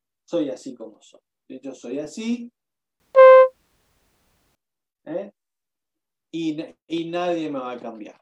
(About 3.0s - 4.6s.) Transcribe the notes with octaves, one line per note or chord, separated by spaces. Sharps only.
C5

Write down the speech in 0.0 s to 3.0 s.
soy así como soy. Yo soy así